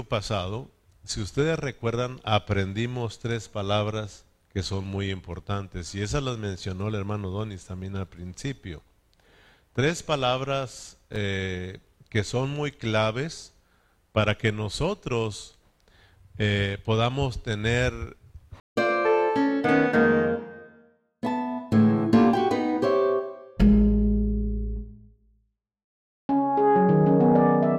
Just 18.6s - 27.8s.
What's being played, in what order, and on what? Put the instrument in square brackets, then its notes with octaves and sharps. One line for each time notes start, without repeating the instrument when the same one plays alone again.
[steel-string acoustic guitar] F4 C5 D5
[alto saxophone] A4
[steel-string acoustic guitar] C#4
[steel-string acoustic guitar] D#3 C#4 [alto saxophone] B3
[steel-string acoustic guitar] F2 G#3 A#3 [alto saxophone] D#3
[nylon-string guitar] B3 E5 A5
A2 D3 E3 G#3
A#3 B3 D4 F4 G4 A4
F#4 G4 G5
B3 D#4 B4
G4 C5 C#5 E5
[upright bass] A1 G#3
[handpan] C#4
G#4
F#3
D#3
C#4
B3
D5
E5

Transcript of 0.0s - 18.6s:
pasado, si ustedes recuerdan, aprendimos tres palabras que son muy importantes y esas las mencionó el hermano Donis también al principio. Tres palabras eh, que son muy claves para que nosotros eh, podamos tener